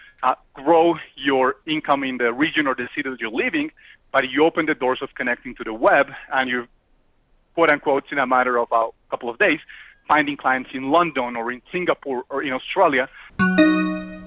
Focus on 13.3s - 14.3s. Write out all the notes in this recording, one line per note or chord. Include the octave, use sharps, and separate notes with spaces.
F#3
D#4 D#5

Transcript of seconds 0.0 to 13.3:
uh, grow your income in the region or the city that you're living, but you open the doors of connecting to the web and you quote unquote in a matter of a couple of days finding clients in London or in Singapore or in Australia